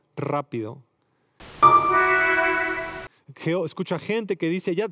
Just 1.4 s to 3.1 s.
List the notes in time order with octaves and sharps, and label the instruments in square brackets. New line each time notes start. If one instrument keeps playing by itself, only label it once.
[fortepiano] D6
[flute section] E4 F#4